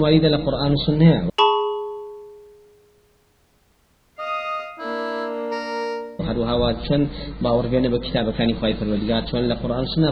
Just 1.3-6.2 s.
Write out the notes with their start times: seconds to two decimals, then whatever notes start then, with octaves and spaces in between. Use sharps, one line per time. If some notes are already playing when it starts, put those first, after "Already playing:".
1.38 G#4 A5 B5 C#6
4.19 D#5 F5 D#6
4.79 A#3 D4 E4
5.51 A#4